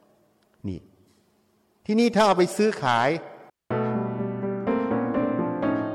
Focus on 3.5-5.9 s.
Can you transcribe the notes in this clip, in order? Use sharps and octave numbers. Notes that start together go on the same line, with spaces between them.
B2 A3 B3
G3
G3
G3
A3 A#3 C4
A#2 B3 C#4
A3 C4 D4
F3
A2 C#4 D#4